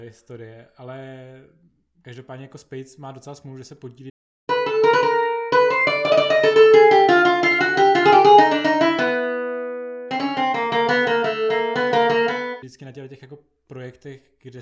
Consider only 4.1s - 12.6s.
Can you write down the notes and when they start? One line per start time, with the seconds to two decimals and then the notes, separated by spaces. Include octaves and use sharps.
4.49 B4
4.66 A4
4.83 A#4
4.93 B4
5.03 A#4
5.52 B4
5.70 C5
5.87 D5
6.05 D5
6.12 D#5
6.17 D5
6.30 D#5
6.43 A4
6.56 A4
6.74 G#4
6.91 G4
7.09 F4
7.25 F4
7.43 F4
7.60 F#4
7.77 G4
7.95 F4
8.05 G#4
8.12 G4
8.24 G#4
8.38 D#4
8.51 D4
8.64 D#4
8.81 E4
8.98 B3
10.11 C4
10.20 C#4
10.37 C4
10.54 A#3
10.72 A#3
10.89 B3
11.07 A#3
11.24 A3
11.50 A#3
11.76 B3
11.93 A#3
12.10 A#3
12.28 B3